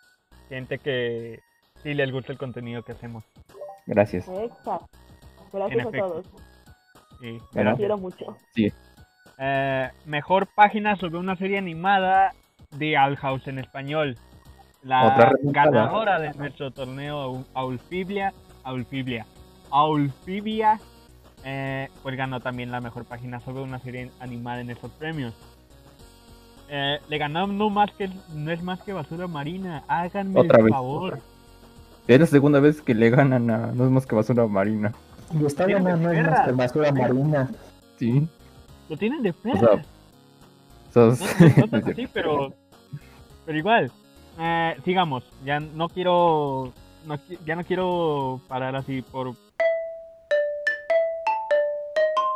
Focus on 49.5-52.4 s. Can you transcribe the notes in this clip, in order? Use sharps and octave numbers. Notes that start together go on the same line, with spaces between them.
E5
D5
A6
E5
A5
D5
D#5
C6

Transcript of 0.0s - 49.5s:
gente que sí les gusta el contenido que hacemos. Gracias. Exacto. En Gracias a efecto. todos. Sí, Bueno. Los gracias. quiero mucho. Eh, mejor página sobre una serie animada de Owl House en español. La ganadora de nuestro torneo Au- Aulfibia, Aulfibia, Aulfibia, eh, pues ganó también la mejor página sobre una serie animada en estos premios. Eh, le ganó no más que no es más que basura marina. Háganme Otra el vez. favor. Es la segunda vez que le ganan a No es más que basura marina. Y está ganando no es más que basura marina. Sí. Lo tienen de O perra. sea, o sea, No, no, no tan así, pero, pero igual. Eh, sigamos. Ya no quiero. no ya no quiero parar así por